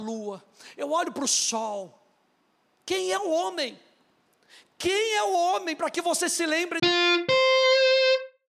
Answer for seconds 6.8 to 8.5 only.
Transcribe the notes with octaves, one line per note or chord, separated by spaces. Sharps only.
F4
C5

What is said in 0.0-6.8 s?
lua, eu olho para o sol. Quem é o homem? Quem é o homem para que você se lembre